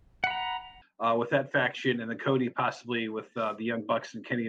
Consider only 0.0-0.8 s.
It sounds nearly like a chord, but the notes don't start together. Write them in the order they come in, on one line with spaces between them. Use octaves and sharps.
F#5 B5 A#5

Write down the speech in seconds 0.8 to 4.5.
uh, with that faction and the Cody possibly with uh, the Young Bucks and Kenny